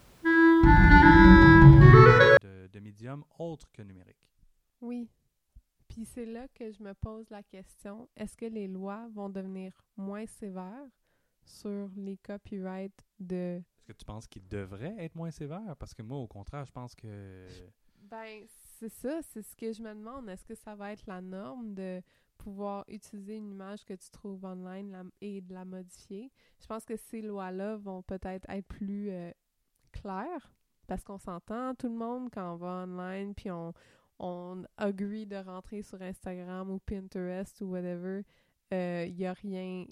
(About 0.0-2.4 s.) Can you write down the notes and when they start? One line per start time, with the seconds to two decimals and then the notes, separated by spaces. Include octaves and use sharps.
0.25 E4
0.63 E3 D4
0.77 F#3
0.84 E3
0.89 F#3 D4
1.03 F#3 E4
1.14 G3
1.24 F#3
1.42 D3
1.61 C#3
1.73 A2
1.81 B2 F#4
1.93 A4
2.06 B4
2.20 C#5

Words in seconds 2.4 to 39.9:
de, de médium autre que numérique? Oui. Puis c'est là que je me pose la question, est-ce que les lois vont devenir moins sévères sur les copyrights de... Est-ce que tu penses qu'il devrait être moins sévère? Parce que moi, au contraire, je pense que... Ben, c'est ça, c'est ce que je me demande. Est-ce que ça va être la norme de pouvoir utiliser une image que tu trouves online la- et de la modifier? Je pense que ces lois-là vont peut-être être plus euh, claires parce qu'on s'entend, tout le monde, quand on va online puis on, on agree de rentrer sur Instagram ou Pinterest ou whatever, il y a rien,